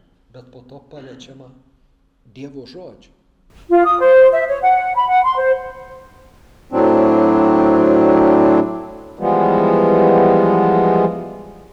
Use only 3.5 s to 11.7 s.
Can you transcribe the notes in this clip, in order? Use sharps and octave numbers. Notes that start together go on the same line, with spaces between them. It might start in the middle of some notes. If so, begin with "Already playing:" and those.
F4
D#6
C5
E5
C#5
F#5
B5
F#5
C6
C5
A2 F#3 C4 D4
E3 F3 G3 G#3 B3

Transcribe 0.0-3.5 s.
bet po to paliečiama Dievo žodžio.